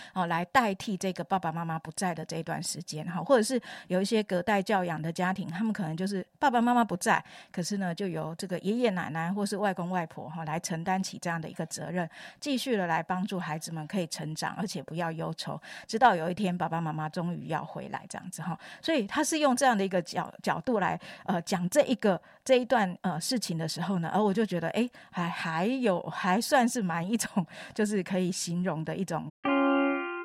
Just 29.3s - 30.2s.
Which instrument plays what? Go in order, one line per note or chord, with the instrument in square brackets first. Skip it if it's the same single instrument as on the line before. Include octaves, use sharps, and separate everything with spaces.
[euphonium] C#4 [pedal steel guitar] F4 G4